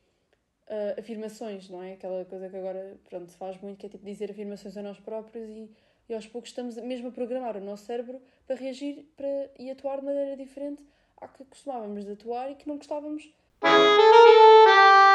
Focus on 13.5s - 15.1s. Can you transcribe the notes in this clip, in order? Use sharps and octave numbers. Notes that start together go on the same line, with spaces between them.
C#4 E4 G#4
A4
A#4
A4
G4